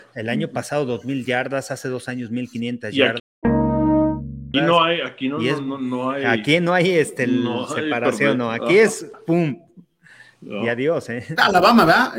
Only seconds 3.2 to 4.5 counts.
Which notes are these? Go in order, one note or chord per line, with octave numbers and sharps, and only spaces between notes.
C#2 A#3 D#4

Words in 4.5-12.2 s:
Y aquí no hay, aquí no, no, hay. Aquí no hay este, separación, no. Aquí es pum. Y adiós, ¿eh? Alabama, ¿verdad?